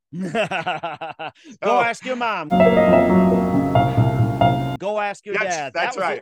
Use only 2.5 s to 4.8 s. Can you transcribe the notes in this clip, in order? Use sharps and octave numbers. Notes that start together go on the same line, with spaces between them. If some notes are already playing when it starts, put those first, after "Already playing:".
Already playing: F2 C#3 F#3 F5
E5
A#3
D#5
F2
E5
F#3
A#3
C#3
C2 F5
C2
C2
C2 F5